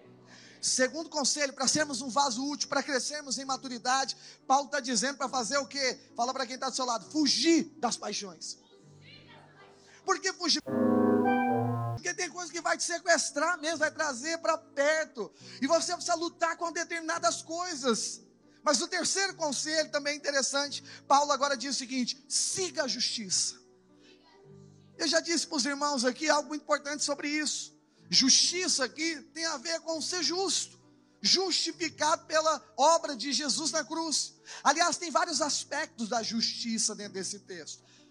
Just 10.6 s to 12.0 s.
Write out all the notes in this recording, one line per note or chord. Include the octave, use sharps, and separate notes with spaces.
G#2 C3 A3 B3
G5
A#2